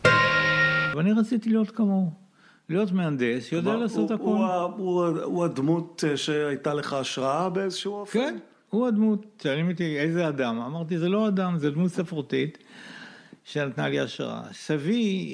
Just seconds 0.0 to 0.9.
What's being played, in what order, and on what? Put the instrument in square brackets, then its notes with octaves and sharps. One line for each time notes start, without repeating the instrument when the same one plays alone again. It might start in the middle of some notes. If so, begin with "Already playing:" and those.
[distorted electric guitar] D#3 C#5 [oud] C5 [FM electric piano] F6 [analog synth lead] A#6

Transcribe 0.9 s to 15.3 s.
ואני רציתי להיות כמוהו. להיות מהנדס, יודע לעשות הוא, הכל. הוא, הוא, ה- הוא הדמות אה, שהייתה לך השראה באיזשהו אופן? כן, הוא הדמות, שואלים אותי איזה אדם, אמרתי זה לא אדם, זה דמות ספרותית שנתנה לי השראה. סבי